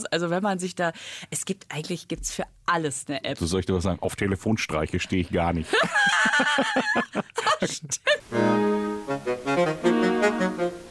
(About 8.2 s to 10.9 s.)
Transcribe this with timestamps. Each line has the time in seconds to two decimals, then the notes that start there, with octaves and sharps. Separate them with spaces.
8.32 A#2 G#3 D#4 G#4
9.08 C#3
9.26 B2
9.46 C#3
9.56 F3
9.65 D#3
9.83 F3 A#3 D#4 F#4
10.02 F#3
10.21 G#3
10.40 F#3
10.58 F3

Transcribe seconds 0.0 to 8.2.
Also wenn man sich da, es gibt eigentlich gibt's für alles eine App. so soll ich dir was sagen, auf Telefonstreiche stehe ich gar nicht. das